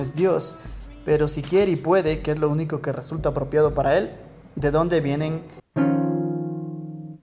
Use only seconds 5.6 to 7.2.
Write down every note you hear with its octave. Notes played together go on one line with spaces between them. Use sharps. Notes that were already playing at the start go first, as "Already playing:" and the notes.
D#3 F3 C#4 F4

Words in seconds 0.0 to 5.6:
es Dios. Pero si quiere y puede, que es lo único que resulta apropiado para él, ¿de dónde vienen